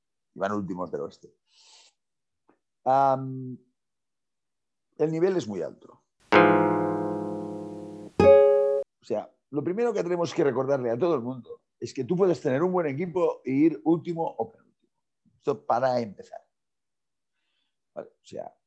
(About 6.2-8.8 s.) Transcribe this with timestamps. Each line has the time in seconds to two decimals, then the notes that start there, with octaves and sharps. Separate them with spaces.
6.32 G#2 E3 F3
8.20 G#4 C#5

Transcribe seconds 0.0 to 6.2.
Y van últimos del oeste. el nivel es muy alto.